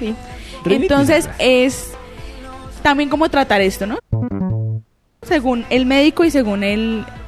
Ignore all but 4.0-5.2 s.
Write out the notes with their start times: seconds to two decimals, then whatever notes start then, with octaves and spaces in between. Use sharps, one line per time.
4.12 A2
4.22 B3
4.31 G2
4.40 F#3
4.50 A2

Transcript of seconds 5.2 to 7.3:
Según el médico y según el